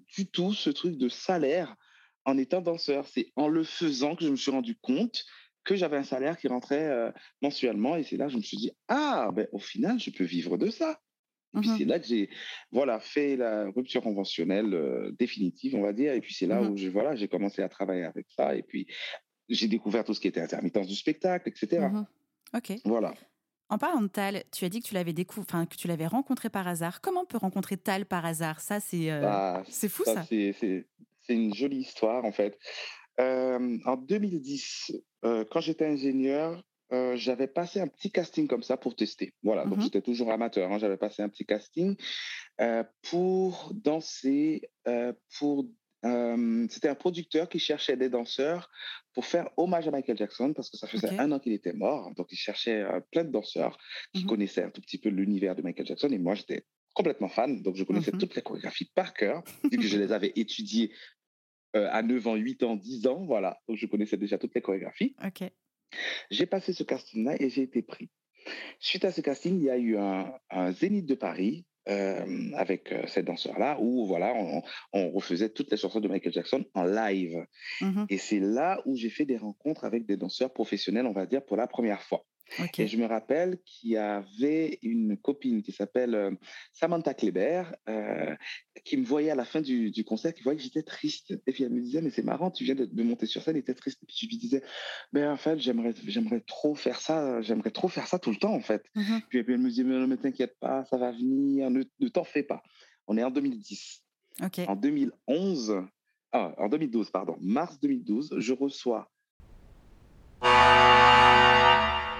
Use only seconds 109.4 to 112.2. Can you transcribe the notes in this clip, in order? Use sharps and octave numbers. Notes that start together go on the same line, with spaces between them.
D2 B2 A3 A#5